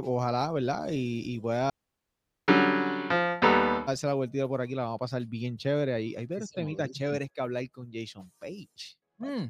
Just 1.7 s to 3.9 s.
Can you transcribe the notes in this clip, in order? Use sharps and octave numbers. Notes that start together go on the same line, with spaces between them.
D3 F#3 G3 C#4
F3
D#2 G3 B3 A4 A#5 E6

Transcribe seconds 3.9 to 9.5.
darse la vueltita por aquí, la vamos a pasar bien chévere. Ahí, hay varios temitas chéveres que hablar con Jason Page Mm,